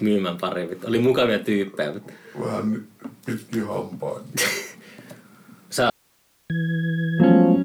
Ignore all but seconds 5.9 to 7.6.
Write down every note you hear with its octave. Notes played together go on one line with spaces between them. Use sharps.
E3 G#6
F3 F#3 G#3 A3 B3 C#4